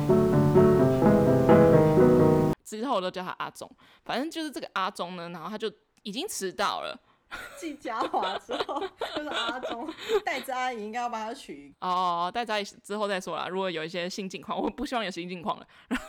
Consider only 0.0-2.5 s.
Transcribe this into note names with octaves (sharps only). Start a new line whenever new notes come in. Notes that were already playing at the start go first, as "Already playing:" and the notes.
Already playing: D3
F#3 A3
D3
F#3 A3
C3
E3 G#3
C3
E3 G#3
D#3
F#3 B3
D#3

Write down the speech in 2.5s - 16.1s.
之后我都叫他阿忠，反正就是这个阿忠呢，然后他就已经迟到了。继嘉华之后就是阿忠，戴子阿姨应该要帮他取。哦，戴子阿姨之后再说啦。如果有一些新境况，我不希望有新境况了。